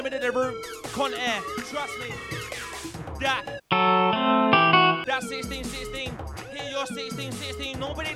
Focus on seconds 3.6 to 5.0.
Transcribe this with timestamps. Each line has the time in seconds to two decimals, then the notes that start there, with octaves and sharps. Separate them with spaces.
3.72 F#3 A4
4.13 A3 C4
4.53 E3 G4
4.73 F#4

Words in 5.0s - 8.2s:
that 16, 16. Hear your 16, 16. Nobody